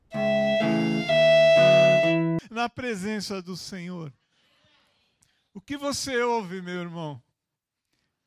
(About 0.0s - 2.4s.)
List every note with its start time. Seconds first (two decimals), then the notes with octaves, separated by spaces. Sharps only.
0.14 C#2 E5
0.60 C#3 E3 A3 F5
1.08 D#2 E5
1.56 D3 F#3 B3
2.03 E3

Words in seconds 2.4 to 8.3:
na presença do Senhor. O que você ouve, meu irmão?